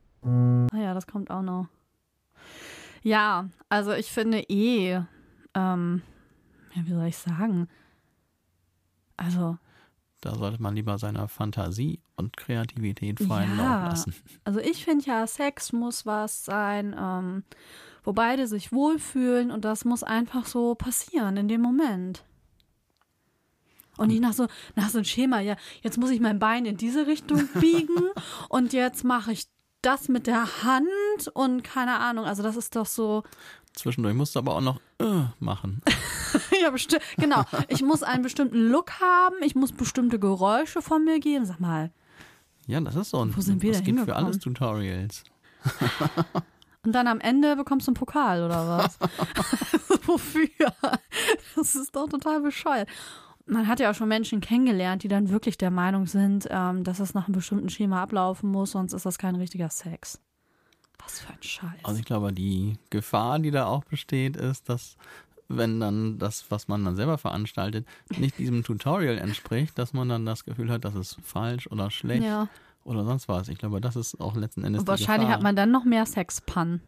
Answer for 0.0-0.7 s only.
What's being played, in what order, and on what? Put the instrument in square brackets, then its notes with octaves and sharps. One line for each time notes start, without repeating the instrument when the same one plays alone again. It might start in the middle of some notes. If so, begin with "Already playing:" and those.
[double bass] B2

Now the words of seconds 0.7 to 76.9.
Ah ja, das kommt auch noch. Ja, also ich finde eh, ähm, ja, wie soll ich sagen? Also. Da sollte man lieber seiner Fantasie und Kreativität freien ja, Lauf lassen. Also ich finde ja, Sex muss was sein, ähm, wo beide sich wohlfühlen und das muss einfach so passieren in dem Moment. Und nicht nach so, nach so einem Schema, ja, jetzt muss ich mein Bein in diese Richtung biegen und jetzt mache ich das mit der Hand und keine Ahnung, also das ist doch so. Zwischendurch musst du aber auch noch äh, machen. ja, bestimmt. Genau. Ich muss einen bestimmten Look haben. Ich muss bestimmte Geräusche von mir geben. Sag mal. Ja, das ist so ein. Wo sind wir das gibt für alles? Tutorials. Und dann am Ende bekommst du einen Pokal oder was? Wofür? Das ist doch total bescheuert. Man hat ja auch schon Menschen kennengelernt, die dann wirklich der Meinung sind, ähm, dass es nach einem bestimmten Schema ablaufen muss, sonst ist das kein richtiger Sex. Was für ein Scheiß. Also ich glaube, die Gefahr, die da auch besteht, ist, dass wenn dann das, was man dann selber veranstaltet, nicht diesem Tutorial entspricht, dass man dann das Gefühl hat, das ist falsch oder schlecht ja. oder sonst was. Ich glaube, das ist auch letzten Endes Und wahrscheinlich hat man dann noch mehr Sexpannen